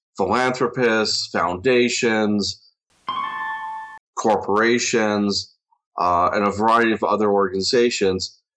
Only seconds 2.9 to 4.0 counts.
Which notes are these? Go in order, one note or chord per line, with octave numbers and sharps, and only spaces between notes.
C6
C#6
A5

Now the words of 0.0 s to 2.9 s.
philanthropists, foundations,